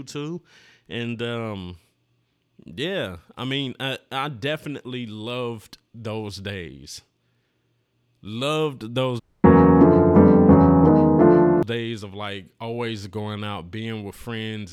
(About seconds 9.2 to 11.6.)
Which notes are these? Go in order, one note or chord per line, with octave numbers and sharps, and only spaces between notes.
E2 C#3 F#3 A#3 C#4
F#2 D3 F3
F2 D3 G3 B3
E2 C#3 F#3
D#3 G#3 B3 D#4
D3 F3 A3 D4 F4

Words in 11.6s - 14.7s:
days of like always going out, being with friends,